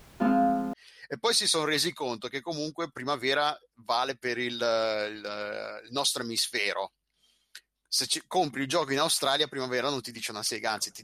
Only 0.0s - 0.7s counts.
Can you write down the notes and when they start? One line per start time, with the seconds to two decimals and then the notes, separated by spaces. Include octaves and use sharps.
0.20 F3 G#3 C4 F4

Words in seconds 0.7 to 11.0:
E poi si sono resi conto che comunque primavera vale per il, il, il nostro emisfero se ci, compri il gioco in Australia primavera non ti dice una sega, anzi ti